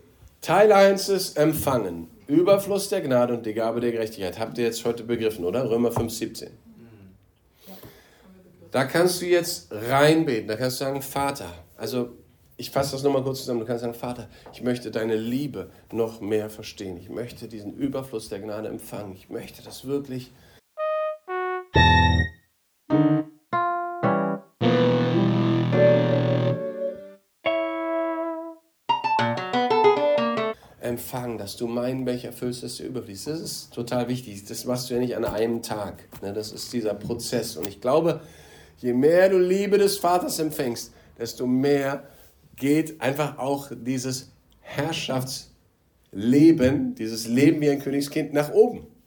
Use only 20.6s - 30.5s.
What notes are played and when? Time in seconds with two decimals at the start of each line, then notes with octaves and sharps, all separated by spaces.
20.78 D#5
21.29 F#4
21.75 E2 G#2 B2 A5 A#6
22.90 D3 D#3 D4 D#4
23.53 F4
24.03 E3 G3 C#4
24.62 B2 E3 F3 A#3 B3 B4
25.13 F3 G3 E4
25.72 G3 A#3 D4 F#4 A4 C#5
27.46 E4 C#5 E5
28.89 A#5
29.04 A5
29.19 A#2
29.37 F#3
29.53 B3
29.70 A4
29.84 G#4
29.96 D4
30.18 A#3
30.37 A3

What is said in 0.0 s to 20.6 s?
Teil 1 ist Empfangen. Überfluss der Gnade und die Gabe der Gerechtigkeit. Habt ihr jetzt heute begriffen, oder? Römer 5, 17. Da kannst du jetzt reinbeten. Da kannst du sagen, Vater. Also ich fasse das nochmal kurz zusammen. Du kannst sagen, Vater, ich möchte deine Liebe noch mehr verstehen. Ich möchte diesen Überfluss der Gnade empfangen. Ich möchte das wirklich